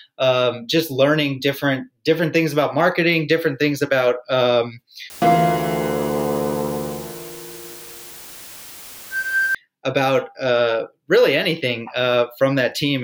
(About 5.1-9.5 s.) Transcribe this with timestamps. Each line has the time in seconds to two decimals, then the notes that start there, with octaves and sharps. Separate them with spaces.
5.22 D2 E3 F4 A#4 F5 C7
9.12 G6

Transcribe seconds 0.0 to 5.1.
um, just learning different different things about marketing, different things about um,